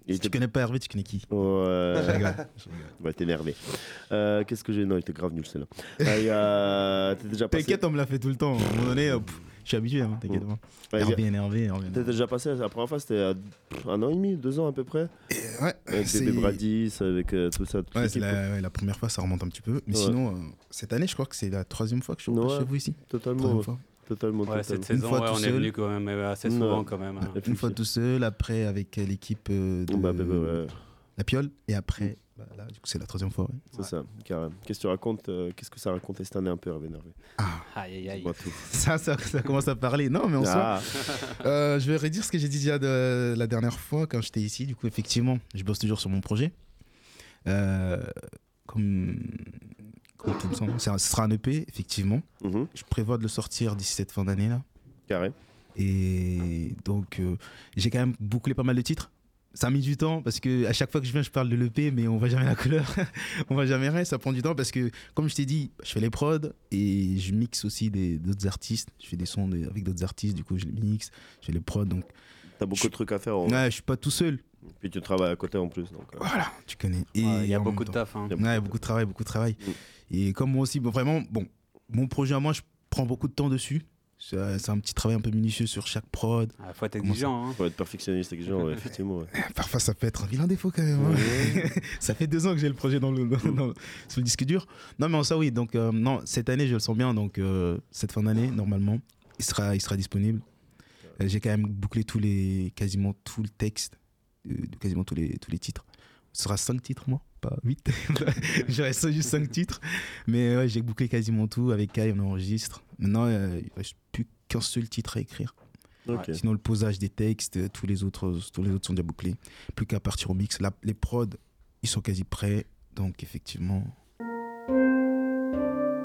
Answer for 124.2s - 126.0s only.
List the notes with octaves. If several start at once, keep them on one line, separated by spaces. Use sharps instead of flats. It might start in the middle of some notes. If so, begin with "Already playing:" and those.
Already playing: A#3 A#4
C4 C5
D4 D5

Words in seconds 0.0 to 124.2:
Il Si tu connais pas Hervé, tu connais qui? Ouais. Je rigole. On va t'énerver. Euh, Qu'est-ce que j'ai? Non, il était grave nul, celle-là. Euh. T'inquiète, on me l'a fait tout le temps. À un moment donné, pff, je suis habitué, hein, t'inquiète pas. Ouais, a- énervé, Hervé T'es déjà passé la première fois, c'était à pff, un an et demi, deux ans à peu près Ouais, Avec c'est- Bébé Bradis, avec euh, tout ça. toute Ouais, c'est l'équipe. la, ouais, la première fois, ça remonte un petit peu. Mais Ouais. sinon, euh, cette année, je crois que c'est la troisième fois que je suis Ouais, chez vous ici. Totalement. Troisième ouais. fois. Totalement, Ouais, cette totalement. saison, fois ouais, tout on est seul. venu quand même euh, assez souvent Ouais. quand même. hein. Une fois tout seul, après avec euh, l'équipe euh, de Bah, bah, bah, ouais. la Piole, et après, bah, là, du coup, c'est la troisième fois. ouais. C'est ça, carrément. Qu'est-ce que tu racontes euh, Qu'est-ce que ça racontait cette année un peu, Hervé Nervé Aïe, aïe, aïe. Tout. Ça, ça, ça commence à parler. Non, mais en Ah. soi, euh, je vais redire ce que j'ai dit déjà de, la dernière fois quand j'étais ici. Du coup, effectivement, je bosse toujours sur mon projet. Euh, comme, comme tout le. C'est un- Ce sera un EP, effectivement. Mhm. Je prévois de le sortir d'ici cette fin d'année là. Carré. Et donc, euh, j'ai quand même bouclé pas mal de titres. Ça a mis du temps parce que à chaque fois que je viens, je parle de l'EP, mais on voit jamais la couleur. on voit jamais rien. Ça prend du temps parce que, comme je t'ai dit, je fais les prods et je mixe aussi des- d'autres artistes. Je fais des sons de- avec d'autres artistes, du coup, je les mixe, je fais les prods. Donc, T'as beaucoup de trucs à faire. en- ouais, je suis pas tout seul. Puis tu travailles à côté en plus. Donc, euh, Voilà, tu connais. Et Ouais, Il y a beaucoup de taf. hein. Ouais, beaucoup de travail, beaucoup de travail. Et comme moi aussi, bon, vraiment, bon, mon projet à moi, je prends beaucoup de temps dessus. C'est c'est un petit travail un peu minutieux sur chaque prod. Ah, faut être exigeant. Hein. Faut être perfectionniste, exigeant, ouais, effectivement. ouais. Parfois, ça peut être un vilain défaut quand même. hein. ça fait deux ans que j'ai le projet dans le, dans- dans- sur le disque dur. Non, mais en ça, oui. Donc, euh, non, cette année, je le sens bien. Donc, euh, cette fin d'année, normalement, il sera, il sera disponible. Euh, j'ai quand même bouclé tous les, quasiment tout le texte de, quasiment tous les, tous les titres. Ce sera cinq titres, moi, pas huit. je reste juste cinq titres. Mais ouais, j'ai bouclé quasiment tout. Avec Kai, on enregistre. Maintenant, euh, il plus qu'un seul titre à écrire. Sinon, le posage des textes, tous les autres, tous les autres sont déjà bouclés. Plus qu'à partir au mix. Les prods, ils sont quasi prêts. Donc, effectivement,